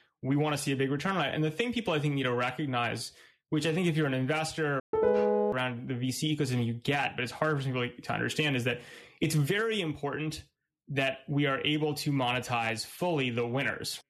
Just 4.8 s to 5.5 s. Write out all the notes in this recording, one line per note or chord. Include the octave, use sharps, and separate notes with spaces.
A4
G#3 B4